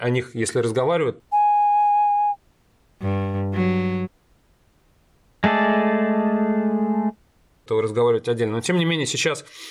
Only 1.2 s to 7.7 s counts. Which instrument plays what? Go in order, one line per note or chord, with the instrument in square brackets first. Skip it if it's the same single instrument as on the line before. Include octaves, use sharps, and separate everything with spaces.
[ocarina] G#5
[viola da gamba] G2
F#3
[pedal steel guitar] G#3 A3 G#4 A4 D5